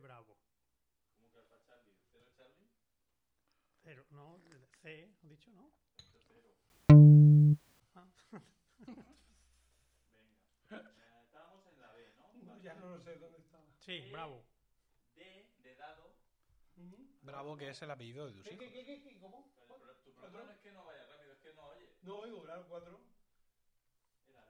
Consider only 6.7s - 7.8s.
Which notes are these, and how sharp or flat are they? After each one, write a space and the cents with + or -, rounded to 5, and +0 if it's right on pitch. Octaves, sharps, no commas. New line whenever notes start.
D3 +20